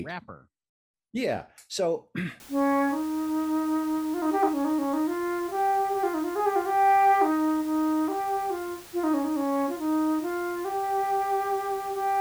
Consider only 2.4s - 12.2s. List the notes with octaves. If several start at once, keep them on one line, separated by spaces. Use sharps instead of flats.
C#4
D#4
F4
D#4
G4
D#4
C#4
D#4
C#4
D#4
F4
G4
G4
F4
D#4
F4
G#4
G4
F4
G4
D#4
D#4
G4
F4
F4
D#4
C#4
D#4
C#4
F4
D#4
F4
G4
G4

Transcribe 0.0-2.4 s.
rapper. Yeah. So